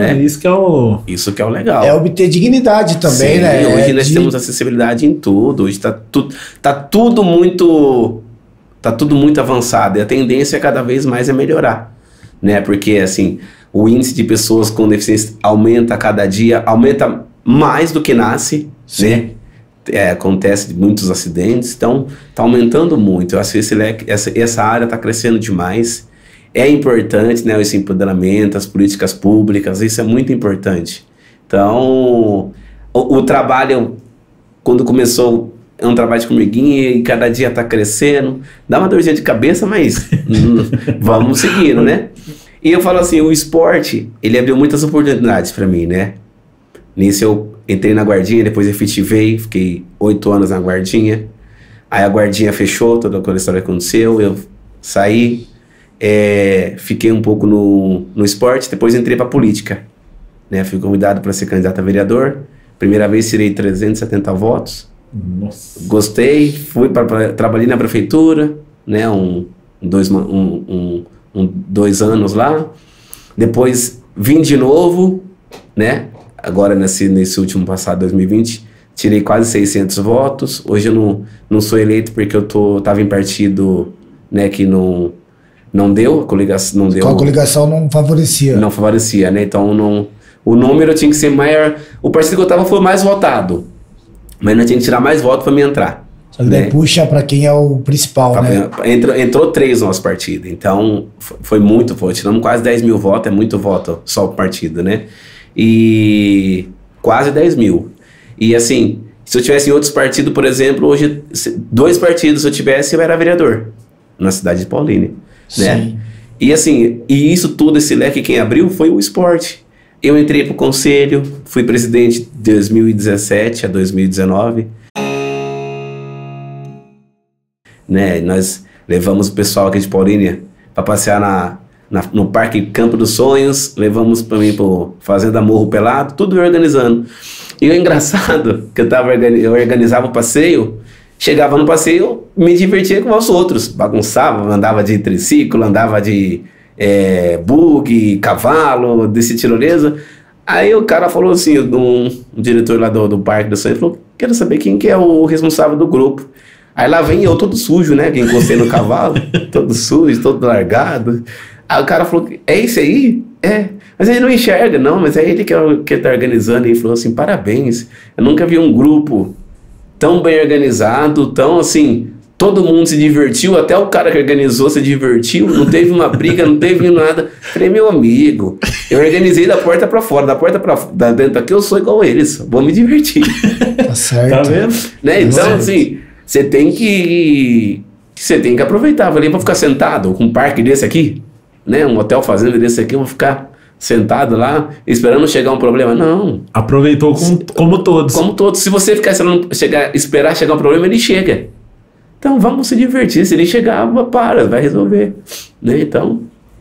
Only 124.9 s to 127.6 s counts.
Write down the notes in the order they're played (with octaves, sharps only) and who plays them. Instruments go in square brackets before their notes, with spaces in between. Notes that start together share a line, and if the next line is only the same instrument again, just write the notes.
[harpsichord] C#2 C#3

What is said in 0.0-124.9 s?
Né? Isso que é o. Isso que é o legal. É obter dignidade também, Sim, né? Hoje É nós de- temos acessibilidade em tudo. Hoje está tudo, tá tudo muito, tá tudo muito avançado e a tendência cada vez mais é melhorar, né? Porque assim, o índice de pessoas com deficiência aumenta a cada dia, aumenta mais do que nasce, Sim. né? É, acontece muitos acidentes, então está aumentando muito. Eu acho que esse essa, essa área está crescendo demais. É importante, né, esse empoderamento, as políticas públicas, isso é muito importante. Então, o, o trabalho, quando começou, é um trabalho de formiguinha e cada dia está crescendo. Dá uma dorzinha de cabeça, mas vamos seguindo, né? E eu falo assim, o esporte, ele abriu muitas oportunidades para mim, né? Nisso eu entrei na guardinha, depois efetivei, fiquei oito anos na guardinha. Aí a guardinha fechou, toda aquela história aconteceu, eu saí, é, fiquei um pouco no, no esporte, depois entrei para política. Né? Fui convidado para ser candidato a vereador. Primeira vez tirei 370 votos. Nossa. Gostei, fui para trabalhei na prefeitura, né, um, dois, um, um- dois anos lá. Depois vim de novo, né, agora nesse, nesse último passado, 2020, tirei quase 600 votos. Hoje eu não, não sou eleito porque eu tô, tava em partido, né, que não, não deu, a coligação não deu a coligação não favorecia. não favorecia, né? Então não, o número tinha que ser maior. O partido que eu tava foi mais votado, mas não tinha que tirar mais votos para me entrar. Só que daí né? puxa pra quem é o principal, Pra- né? Entrou, entrou três no nosso partido, então foi muito voto. Tiramos quase 10 mil votos, é muito voto só o partido, né? E quase 10 mil. E assim, se eu tivesse em outros partidos, por exemplo, hoje, dois partidos se eu tivesse, eu era vereador na cidade de Paulínia, né? Sim. E assim, e isso tudo, esse leque, quem abriu foi o esporte. Eu entrei pro conselho, fui presidente de 2017 a 2019,